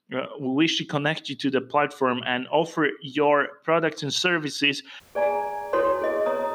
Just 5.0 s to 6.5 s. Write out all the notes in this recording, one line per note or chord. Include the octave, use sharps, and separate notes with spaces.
G#4 D5 G#5 A#5
E4 F#4 A4 C#5 C6
G#4 D#5
C#5 A#5 D#6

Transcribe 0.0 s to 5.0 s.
uh, we wish to connect you to the platform and offer your products and services